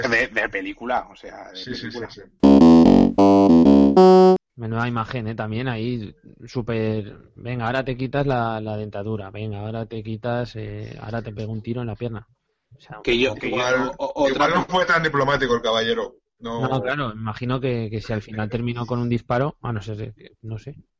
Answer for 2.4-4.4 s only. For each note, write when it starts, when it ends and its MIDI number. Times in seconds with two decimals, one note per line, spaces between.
2.43 2.60 37
2.61 2.81 40
2.85 3.05 30
3.18 3.46 43
3.49 3.60 40
3.65 3.90 37
3.97 4.33 54